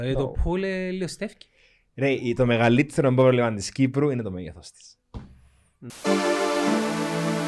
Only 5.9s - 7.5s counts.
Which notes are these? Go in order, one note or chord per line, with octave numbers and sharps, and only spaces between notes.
G3 D4 F4 A4 D5
E3 A3 D4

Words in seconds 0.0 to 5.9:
Ε, Το πουλ ε, λιωστεύει. Ρε, το μεγαλύτερο πρόβλημα της Κύπρου είναι το μέγεθος της. Ναι.